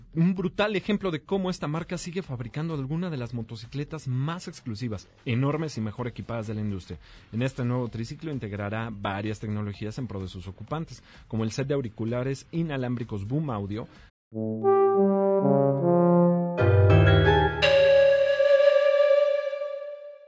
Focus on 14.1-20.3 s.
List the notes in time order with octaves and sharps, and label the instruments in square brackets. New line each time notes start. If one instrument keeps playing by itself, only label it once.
[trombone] A2
G4
G3
C#3
F3
[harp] G2 A#2 F4 G4 B4 D#5
D#2 D#4 E4 G5 E6
F6 F#6 G#6 A#6 B6 C#7
G4 G#4 G#5 A5
[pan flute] C#5 [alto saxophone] D5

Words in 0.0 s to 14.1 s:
un brutal ejemplo de cómo esta marca sigue fabricando alguna de las motocicletas más exclusivas, enormes y mejor equipadas de la industria. En este nuevo triciclo integrará varias tecnologías en pro de sus ocupantes, como el set de auriculares inalámbricos Boom Audio,